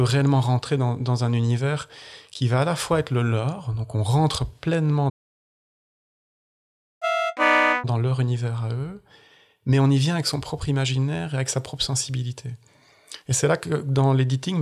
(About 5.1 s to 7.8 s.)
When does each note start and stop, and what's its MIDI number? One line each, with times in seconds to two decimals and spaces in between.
7.03 7.29 76
7.03 7.29 77
7.39 7.79 59
7.39 7.72 63
7.39 7.72 74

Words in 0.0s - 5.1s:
réellement rentrer dans, dans, un univers qui va à la fois être le leur, donc on rentre pleinement